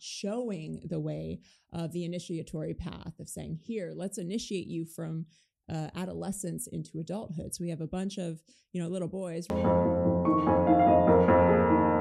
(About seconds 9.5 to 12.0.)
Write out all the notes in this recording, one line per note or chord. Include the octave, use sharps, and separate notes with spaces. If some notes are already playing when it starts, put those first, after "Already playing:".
Already playing: F2 G#3
F2
F2
F2
D#3 C#6
F2 G#5
D#3 F5
F5
F2 D#5
F2 A#4
F2
A#3 G#4
D#3